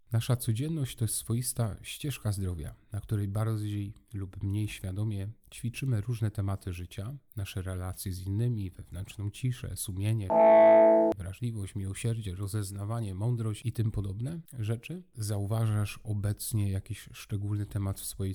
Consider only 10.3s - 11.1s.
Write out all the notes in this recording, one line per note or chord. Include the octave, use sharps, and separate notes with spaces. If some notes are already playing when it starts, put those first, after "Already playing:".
Already playing: E3 A3 D4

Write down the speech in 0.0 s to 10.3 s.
Nasza codzienność to jest swoista ścieżka zdrowia, na której bardziej lub mniej świadomie ćwiczymy różne tematy życia, nasze relacje z innymi, wewnętrzną ciszę, sumienie,